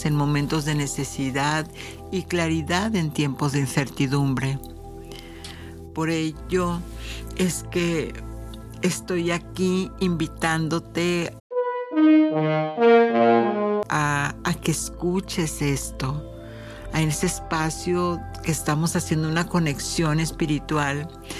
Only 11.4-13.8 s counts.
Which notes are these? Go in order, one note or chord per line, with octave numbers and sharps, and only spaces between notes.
B4
D#4
D#3
A#3
A#2
G#3